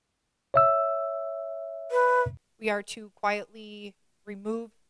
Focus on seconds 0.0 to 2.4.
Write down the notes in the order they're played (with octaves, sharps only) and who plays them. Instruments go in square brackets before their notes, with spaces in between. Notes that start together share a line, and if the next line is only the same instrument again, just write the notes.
[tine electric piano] C#5 E5 E6
[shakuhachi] B4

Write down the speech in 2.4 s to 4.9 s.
we are to quietly remove